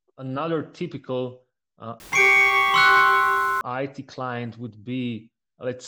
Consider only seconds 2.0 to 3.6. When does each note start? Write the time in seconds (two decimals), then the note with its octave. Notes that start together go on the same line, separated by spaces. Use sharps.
2.13 G4 C#6 C7 D7
2.74 C6 E6 F#6